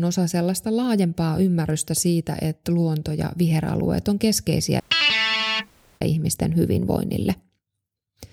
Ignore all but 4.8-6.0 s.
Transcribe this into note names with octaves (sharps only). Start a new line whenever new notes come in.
E4
D4
A3